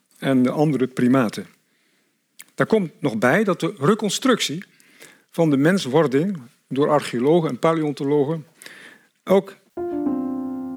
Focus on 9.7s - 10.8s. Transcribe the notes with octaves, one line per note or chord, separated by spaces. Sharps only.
F4
D4
C4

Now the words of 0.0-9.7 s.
en de andere primaten. Daar komt nog bij dat de reconstructie van de menswording door archeologen en paleontologen ook